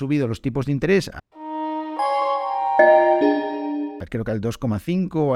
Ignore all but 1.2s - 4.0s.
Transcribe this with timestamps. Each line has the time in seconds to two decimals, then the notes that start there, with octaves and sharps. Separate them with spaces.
1.38 D#4
1.99 C#5 G#5 C6
2.38 G5 A#5
2.79 F4 D#5
3.21 D4 G#4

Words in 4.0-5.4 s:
creo que al 2,5 o